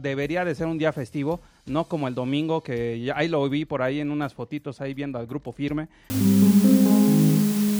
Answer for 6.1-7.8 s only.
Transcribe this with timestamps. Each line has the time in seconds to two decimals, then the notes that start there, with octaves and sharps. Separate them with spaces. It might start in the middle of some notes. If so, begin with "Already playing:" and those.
Already playing: G#2 C4
6.20 G3
6.42 G#3
6.64 C4
6.85 G#3
7.08 D#3
7.29 G#3
7.51 G#3